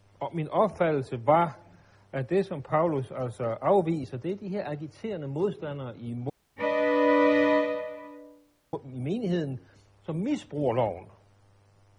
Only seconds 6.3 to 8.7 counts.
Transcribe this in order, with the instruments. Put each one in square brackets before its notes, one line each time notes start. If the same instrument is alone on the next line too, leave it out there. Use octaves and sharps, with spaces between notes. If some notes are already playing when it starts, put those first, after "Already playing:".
[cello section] D4 B4 D#5